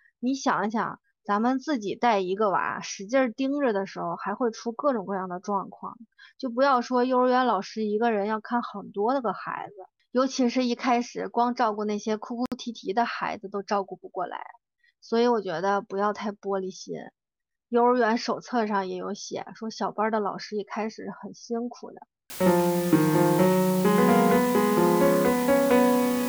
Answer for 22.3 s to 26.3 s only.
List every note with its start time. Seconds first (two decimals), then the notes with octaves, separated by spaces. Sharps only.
22.40 F#3
22.46 F3
22.93 D#3
23.15 F3
23.39 F#3
23.85 G#3
23.98 B3
24.09 A#3
24.31 B3
24.55 G#3
24.77 F3
25.01 C#4
25.25 B3
25.48 C#4
25.71 B3